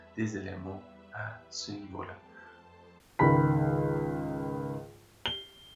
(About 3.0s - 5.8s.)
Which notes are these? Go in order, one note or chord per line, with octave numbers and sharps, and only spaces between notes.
C#2 G#2 D#3 B5 B6
G7